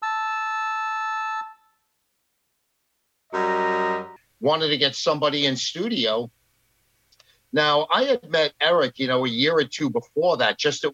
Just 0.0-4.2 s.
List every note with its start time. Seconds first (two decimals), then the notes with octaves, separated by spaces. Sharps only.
0.02 A5 E6
3.33 F#2 G3 F#4 D#5 A#5